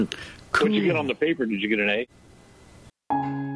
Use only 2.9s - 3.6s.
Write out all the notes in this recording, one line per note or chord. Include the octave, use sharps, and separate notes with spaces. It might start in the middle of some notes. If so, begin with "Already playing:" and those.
C#3 G#5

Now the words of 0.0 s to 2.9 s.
What'd you get on the paper? Did you get an A?